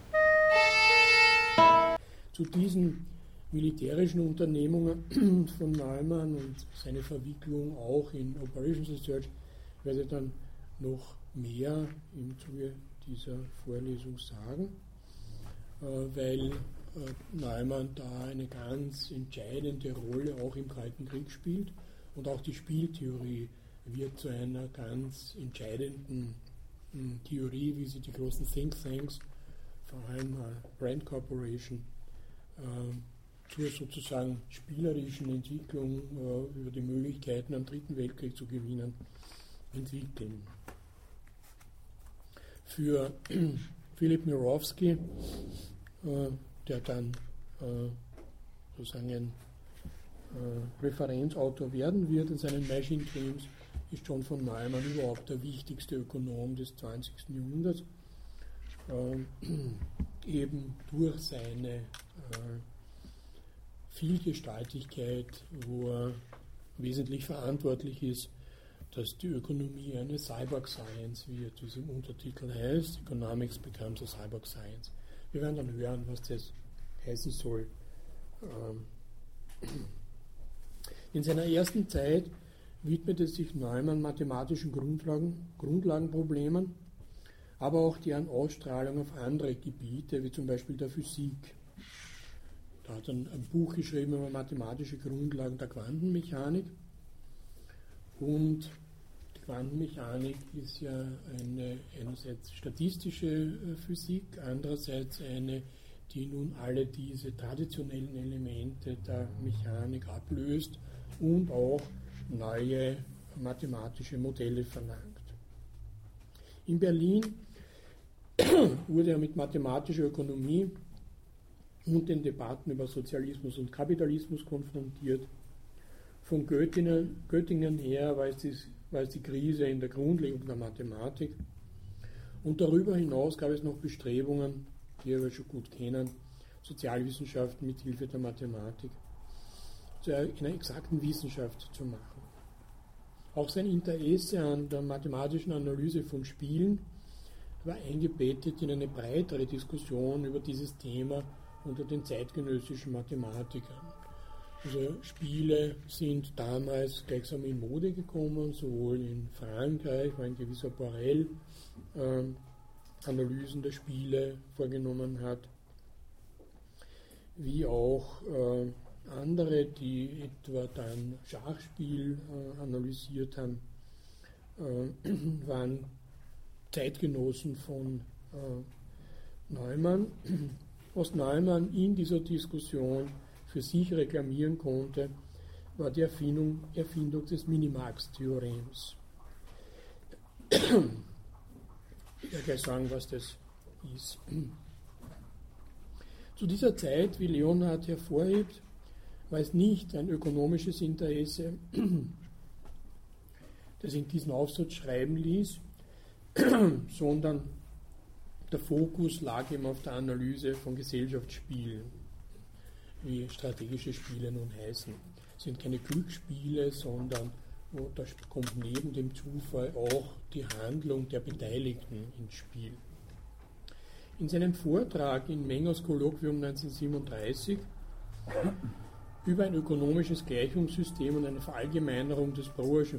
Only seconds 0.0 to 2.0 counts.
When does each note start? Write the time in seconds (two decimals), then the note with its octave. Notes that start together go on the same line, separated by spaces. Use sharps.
0.14 D#5
0.51 A4 A5
0.89 A#4
1.58 E4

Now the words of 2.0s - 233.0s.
Zu diesen militärischen Unternehmungen von Neumann und seine Verwicklung auch in Operations Research werde ich dann noch mehr im Zuge dieser Vorlesung sagen, äh, weil äh, Neumann da eine ganz entscheidende Rolle auch im Kalten Krieg spielt und auch die Spieltheorie wird zu einer ganz entscheidenden hm, Theorie, wie sie die großen Think Tanks vor allem Brand Corporation, zur sozusagen spielerischen Entwicklung über die Möglichkeiten am Dritten Weltkrieg zu gewinnen, entwickeln. Für Philipp Mirowski, der dann sozusagen ein Referenzautor werden wird in seinen Machine Games, ist John von Neumann überhaupt der wichtigste Ökonom des 20. Jahrhunderts, äh, eben durch seine äh, Vielgestaltigkeit, wo er wesentlich verantwortlich ist, dass die Ökonomie eine Cyborg Science wird, wie es im Untertitel heißt, Economics becomes a Cyborg Science. Wir werden dann hören, was das heißen soll. Ähm, in seiner ersten Zeit widmete sich Neumann mathematischen Grundlagen, Grundlagenproblemen, aber auch deren Ausstrahlung auf andere Gebiete, wie zum Beispiel der Physik. Da hat er ein Buch geschrieben über mathematische Grundlagen der Quantenmechanik. Und die Quantenmechanik ist ja eine einerseits statistische äh, Physik, andererseits eine, die nun alle diese traditionellen Elemente der Mechanik ablöst und auch neue mathematische Modelle verlangt. In Berlin wurde er mit mathematischer Ökonomie und den Debatten über Sozialismus und Kapitalismus konfrontiert. Von Göttingen, Göttingen her war es, die, war es die Krise in der Grundlegung der Mathematik. Und darüber hinaus gab es noch Bestrebungen, die wir schon gut kennen, Sozialwissenschaften mit Hilfe der Mathematik zu einer exakten Wissenschaft zu machen. Auch sein Interesse an der mathematischen Analyse von Spielen war eingebettet in eine breitere Diskussion über dieses Thema unter den zeitgenössischen Mathematikern. Also Spiele sind damals gleichsam in Mode gekommen, sowohl in Frankreich, wo ein gewisser Borel äh, Analysen der Spiele vorgenommen hat, wie auch äh, andere, die etwa dann Schachspiel äh, analysiert haben, äh, waren Zeitgenossen von äh, Neumann. Was Neumann in dieser Diskussion für sich reklamieren konnte, war die Erfindung, Erfindung des Minimax-Theorems. Ich werde gleich sagen, was das ist. Zu dieser Zeit, wie Leonhard hervorhebt, war es nicht ein ökonomisches Interesse, das in diesen Aufsatz schreiben ließ, sondern der Fokus lag eben auf der Analyse von Gesellschaftsspielen, wie strategische Spiele nun heißen. Es sind keine Glücksspiele, sondern da kommt neben dem Zufall auch die Handlung der Beteiligten ins Spiel. In seinem Vortrag in Mengers Kolloquium 1937 über ein ökonomisches Gleichungssystem und eine Verallgemeinerung des Broerschen